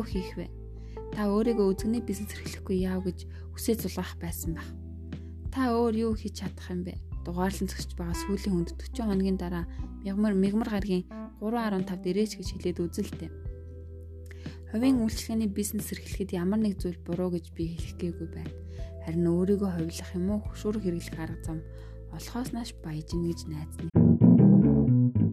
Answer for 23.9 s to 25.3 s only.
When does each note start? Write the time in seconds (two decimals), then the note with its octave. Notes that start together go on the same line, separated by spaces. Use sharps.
23.95 F#2 A#2 E3
24.21 A#2 F3 A3 B3
24.38 B2 D#3 G3 G#3
24.62 C#2 A3 C4 C#4
24.87 B2
25.15 A1 G#2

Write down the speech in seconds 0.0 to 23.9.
хийх вэ? Та өөрийгөө үзэгний бизнес эрхлэхгүй яав гэж хүсээ зулгах байсан байх. Та өөр юу хийж чадах юм бэ? Дугаарлан зогсож байгаа сүүлийн хүнд 40 хоногийн дараа мягмар мигмар гаргийн 3.15 дээрээч гэж хэлээд үзэлтэй. Хувийн үйлчлэгээний бизнес эрхлэхэд ямар нэг зүйл буруу гэж би хэлэх гээгүй байна. Харин өөрийгөө хувилах юм уу хөшүүрэг хэрэглэх арга зам олохоос нааш баяжна гэж найдсан